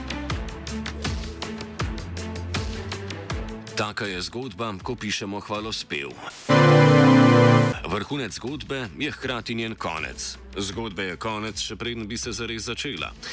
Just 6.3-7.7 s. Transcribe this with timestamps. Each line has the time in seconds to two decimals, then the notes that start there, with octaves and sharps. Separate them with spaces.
6.48 A#2 D3 C4 B4 D5 C6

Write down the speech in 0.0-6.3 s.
Taka je zgodba, ko pišemo hvalospev.